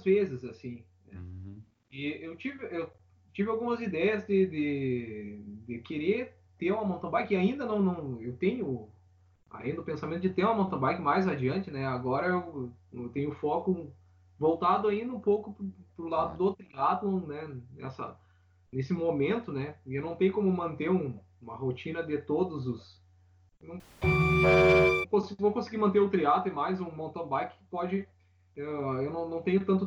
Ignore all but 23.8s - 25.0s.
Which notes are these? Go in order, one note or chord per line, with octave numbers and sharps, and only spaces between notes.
D#2 D3 E3 F#4 D6
F#2